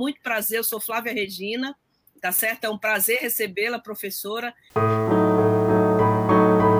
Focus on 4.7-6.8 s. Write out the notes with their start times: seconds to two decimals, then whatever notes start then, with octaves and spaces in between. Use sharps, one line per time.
4.76 A2 D#6
5.07 F#3 A3 D#4
5.38 A2
5.68 F#3 A3 D#4
5.99 A2 B5
6.29 F#3 A3 D#4 C#6
6.60 A2 B5